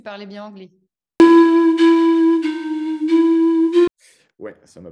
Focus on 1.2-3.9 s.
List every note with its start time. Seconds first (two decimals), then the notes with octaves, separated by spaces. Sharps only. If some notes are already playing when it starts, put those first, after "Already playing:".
Already playing: E4
1.78 E4
2.42 D#4
3.08 E4
3.72 F4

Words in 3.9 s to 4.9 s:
Ouais, ça m'a